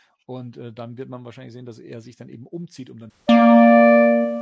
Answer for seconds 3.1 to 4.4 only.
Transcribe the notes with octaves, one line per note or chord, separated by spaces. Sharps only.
A#3 D5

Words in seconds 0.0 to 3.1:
Und äh, dann wird man wahrscheinlich sehen, dass er sich dann eben umzieht, um dann